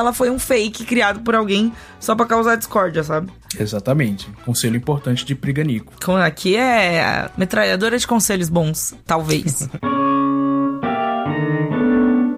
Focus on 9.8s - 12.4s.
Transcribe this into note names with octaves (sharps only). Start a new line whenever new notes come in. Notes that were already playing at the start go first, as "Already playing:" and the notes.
C#3 C#4 C#5 D5
A#3 G4 D5 E5 F5
D3 D#3 A#5
A3 B3 C#4 D4 A4